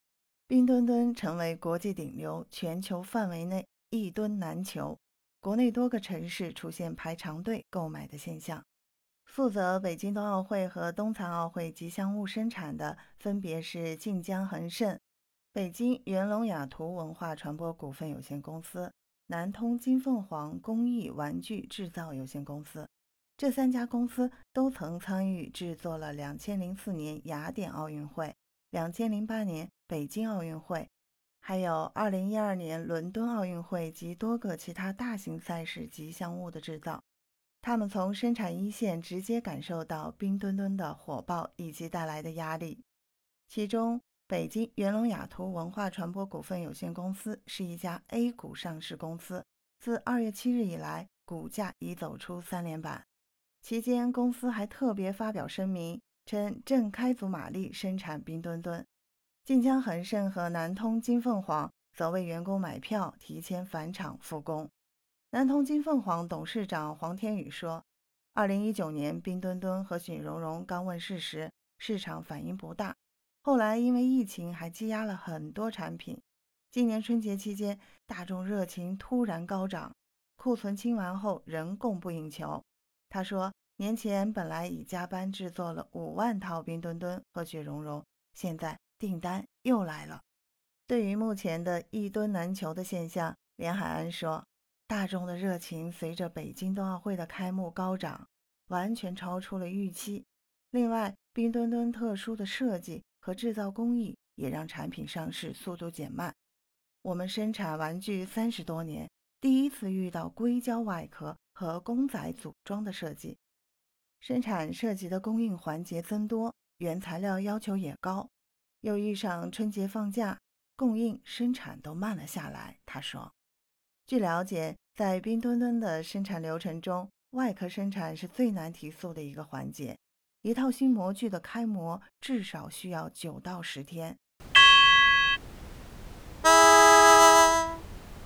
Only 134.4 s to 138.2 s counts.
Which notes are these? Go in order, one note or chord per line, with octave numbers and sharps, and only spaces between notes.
C#6 G#6 B6 E7 G7
E4 G#4